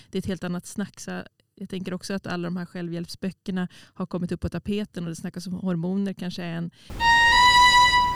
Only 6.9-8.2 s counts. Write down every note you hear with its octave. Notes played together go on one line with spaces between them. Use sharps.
A#5
B5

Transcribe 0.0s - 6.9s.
det är ett helt annat snack. Så jag tänker också att alla de här självhjälpsböckerna har kommit upp på tapeten och det snackas om hormoner kanske är en,